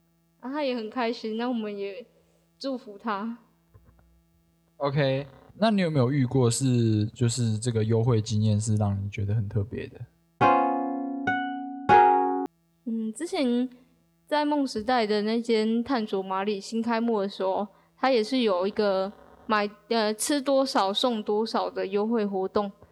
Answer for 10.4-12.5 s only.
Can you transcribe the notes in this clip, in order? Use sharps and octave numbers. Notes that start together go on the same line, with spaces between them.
B3 C#4 F4 C5
F#5
C#4 F#4 G#4 A#4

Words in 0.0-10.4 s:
啊他也很开心，那我们也祝福他。OK，那你有没有遇过是就是这个优惠经验是让你觉得很特别的？